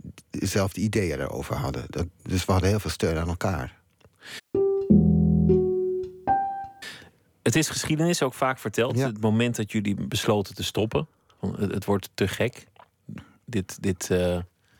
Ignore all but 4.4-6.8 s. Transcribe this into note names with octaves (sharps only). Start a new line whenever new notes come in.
G4
E1
F#4
G5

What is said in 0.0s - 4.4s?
dezelfde ideeën erover hadden. Dat, dus we hadden heel veel steun aan elkaar.